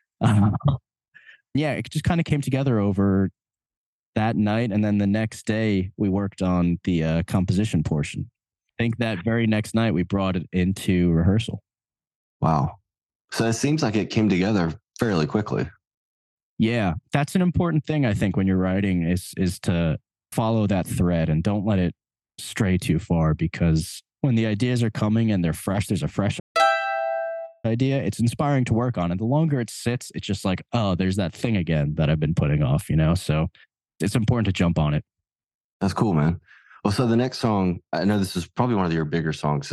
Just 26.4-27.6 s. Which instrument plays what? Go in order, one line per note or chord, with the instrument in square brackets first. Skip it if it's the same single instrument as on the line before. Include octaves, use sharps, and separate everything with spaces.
[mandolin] E5 G5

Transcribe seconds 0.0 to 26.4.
Uh, yeah, it just kind of came together over that night. And then the next day, we worked on the uh, composition portion. I think that very next night, we brought it into rehearsal. Wow. So it seems like it came together fairly quickly. Yeah, that's an important thing I think when you're writing is is to follow that thread and don't let it stray too far because when the ideas are coming and they're fresh, there's a fresh